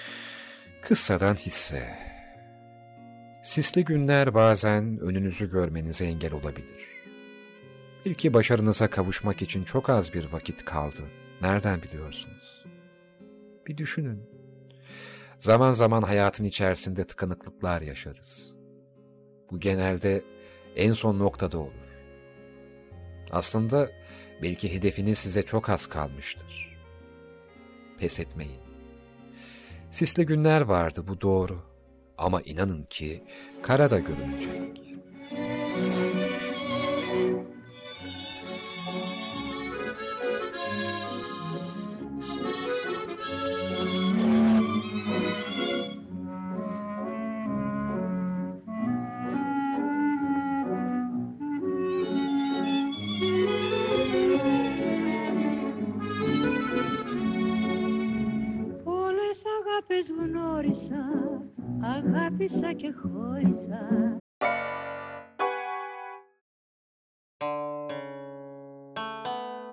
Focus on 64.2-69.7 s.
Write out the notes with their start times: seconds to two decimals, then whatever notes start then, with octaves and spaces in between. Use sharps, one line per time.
64.41 F#1 D5 F5 B5 C#7
65.39 G4 B4 F#5 G#5 C#6
67.41 D3
67.89 C#3
68.96 A3
69.25 B3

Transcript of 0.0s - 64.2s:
Kıssadan hisse. Sisli günler bazen önünüzü görmenize engel olabilir. Belki başarınıza kavuşmak için çok az bir vakit kaldı. Nereden biliyorsunuz? Bir düşünün. Zaman zaman hayatın içerisinde tıkanıklıklar yaşarız. Bu genelde en son noktada olur. Aslında belki hedefiniz size çok az kalmıştır. Pes etmeyin. Sisli günler vardı bu doğru. Ama inanın ki kara da görünecek. Αγάπησα και χώρισα.